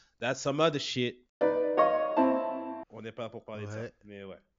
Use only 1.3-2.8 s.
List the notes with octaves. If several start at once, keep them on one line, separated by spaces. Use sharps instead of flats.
D#4 B4 D5
C#5 D#5 F5 C#6
C4 E4 A5